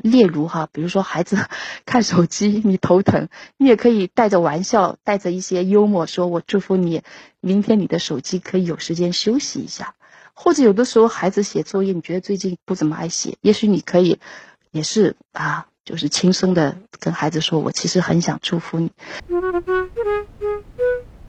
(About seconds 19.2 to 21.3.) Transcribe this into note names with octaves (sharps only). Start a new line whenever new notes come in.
F4
F#4
F4
F#4
A#4
G#4
G#4
B4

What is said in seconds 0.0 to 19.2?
例如哈，比如说孩子看手机你头疼，你也可以带着玩笑，带着一些幽默，说我祝福你，明天你的手机可以有时间休息一下。或者有的时候孩子写作业，你觉得最近不怎么爱写，也许你可以也是啊，就是轻松的跟孩子说，我其实很想祝福你，